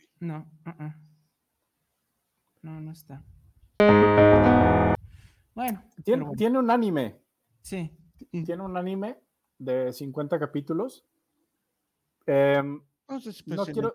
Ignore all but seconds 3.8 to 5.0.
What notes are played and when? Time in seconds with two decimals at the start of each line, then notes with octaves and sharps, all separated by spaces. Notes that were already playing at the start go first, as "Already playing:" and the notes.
Already playing: G#3
3.89 G#2
4.02 G#3
4.17 G#2
4.32 E1
4.45 B3
4.61 E2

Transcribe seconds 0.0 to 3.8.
No, uh-uh. no, no está.